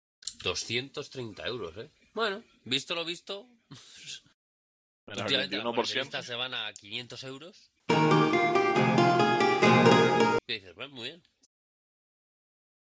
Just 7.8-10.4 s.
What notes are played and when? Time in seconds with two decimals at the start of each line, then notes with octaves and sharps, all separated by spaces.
7.89 D#2 D#3 G#3 A#4
8.11 G4
8.33 F4
8.55 G4
8.75 D2 C3 F3 G#3 G#4
8.98 F4
9.19 G#4
9.40 G4
9.62 C2 A#2 F3 G#3 G#4
9.85 A#4
9.91 G#4
10.20 A#4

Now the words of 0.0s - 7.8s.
230 euros, ¿eh? Bueno, visto lo visto, últimamente las 21%. coleccionistas se van a 500 euros.